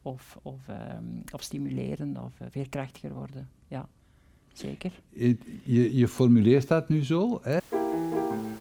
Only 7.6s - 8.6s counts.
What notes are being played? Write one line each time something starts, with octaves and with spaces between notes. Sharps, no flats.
A#3 E4 G4
E3
A#3 E4 G4
A2